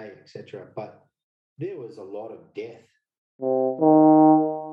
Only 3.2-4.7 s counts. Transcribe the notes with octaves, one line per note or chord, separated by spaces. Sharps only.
C3
D#3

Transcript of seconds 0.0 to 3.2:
etc. But there was a lot of death,